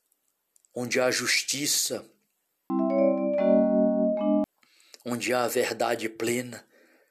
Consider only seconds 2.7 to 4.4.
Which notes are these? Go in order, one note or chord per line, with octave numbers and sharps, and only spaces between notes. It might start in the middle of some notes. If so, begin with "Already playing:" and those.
Already playing: G3 C4 E4
E5
C#5
D5
D5
D5
G3 A#3 C#4 F#4 D#5
G#3 B3 D4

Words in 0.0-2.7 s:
onde há justiça,